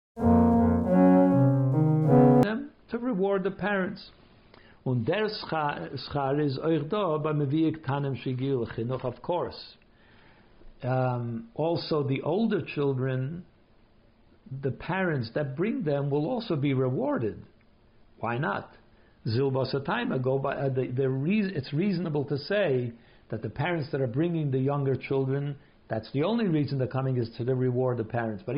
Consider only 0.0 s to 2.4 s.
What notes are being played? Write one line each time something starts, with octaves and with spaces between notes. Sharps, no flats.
F2 A#3
F2
F#3 C#4
C3
D#3
C#3 B3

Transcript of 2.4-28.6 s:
them? To reward the parents. Und der is Shigil of course. Um, also, the older children the parents that bring them will also be rewarded. Why not? Zilbasataima go by uh, the, the reason, it's reasonable to say that the parents that are bringing the younger children that's the only reason they're coming is to the reward the parents. But